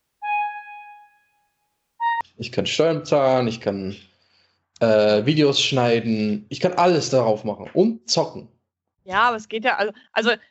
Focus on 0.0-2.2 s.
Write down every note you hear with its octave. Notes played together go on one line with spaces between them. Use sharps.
G#5
A#5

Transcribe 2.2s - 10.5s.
ich kann Steuern zahlen, ich kann äh, Videos schneiden, ich kann alles darauf machen und zocken. Ja, aber es geht ja, also, also